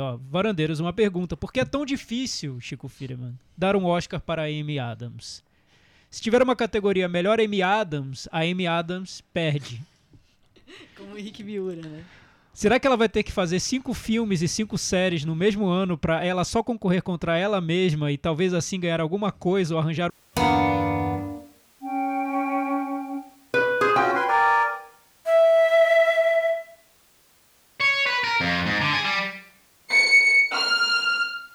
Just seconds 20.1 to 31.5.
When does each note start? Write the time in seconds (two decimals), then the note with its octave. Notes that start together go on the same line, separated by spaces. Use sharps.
20.37 E2 G2 D3 A#3 B3 D4
21.82 C#4 G5
23.54 B4
23.81 G#4 C5
23.96 C#4 F4 F#4 G5
24.16 B4 G#5 C6
24.29 A#4 D5 G#5
25.26 E5
27.81 C#5
28.06 B4
28.24 A#4
28.41 F2
28.66 G#2
28.81 D3
28.93 G#4
29.05 G3
29.92 C#7
30.54 F6